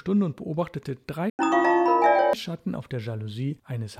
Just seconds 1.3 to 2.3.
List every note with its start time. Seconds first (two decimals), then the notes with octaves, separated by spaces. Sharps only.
1.39 C#4 E4 A#5 D#6
1.52 F4 F5 C#6
1.64 D#5 F5 A5 A#5
1.86 A#4 B5
2.02 D5 E5 G#5
2.15 C#5 G5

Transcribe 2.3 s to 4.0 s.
Schatten auf der Jalousie eines